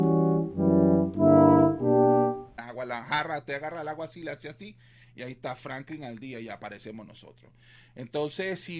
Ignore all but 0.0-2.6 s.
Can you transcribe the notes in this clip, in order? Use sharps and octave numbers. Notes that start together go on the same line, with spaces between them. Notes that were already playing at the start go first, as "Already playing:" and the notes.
Already playing: E3 G3 C#4 F#4
F#2 E3 G3
G2 D3 A#3 E4
B2 A#3 D4 G4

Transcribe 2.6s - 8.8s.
agua, la jarra, te agarra el agua así, le hace así, y ahí está Franklin al día y aparecemos nosotros. Entonces, si